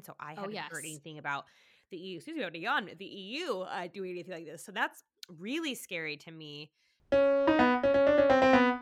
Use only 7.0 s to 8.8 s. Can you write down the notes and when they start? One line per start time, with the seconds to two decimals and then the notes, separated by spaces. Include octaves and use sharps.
7.12 C#4
7.47 D#4
7.59 B3
7.83 C#4
7.94 C#4
8.07 D4
8.18 C#4
8.30 C4
8.42 C4
8.53 B3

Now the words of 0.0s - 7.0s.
So I haven't Oh, yes. heard anything about the EU, excuse me, beyond the EU uh, doing anything like this. So that's really scary to me.